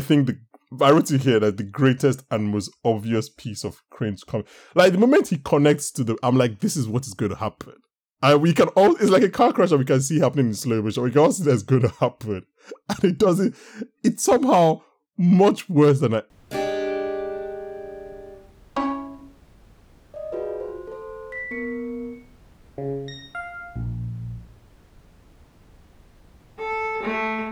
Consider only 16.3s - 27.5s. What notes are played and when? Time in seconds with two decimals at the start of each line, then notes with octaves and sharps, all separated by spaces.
16.51 G#3 D4 G4
18.76 C#4 E4 C#5
20.14 D5 D#5
20.32 F4 F#4 G#4 B4
20.60 C5
20.87 A4 C5
21.32 B6
21.51 B3 A#4 C#7
22.78 C#3
23.08 A#6
23.35 F5
23.76 A#1
26.58 A4
27.02 A3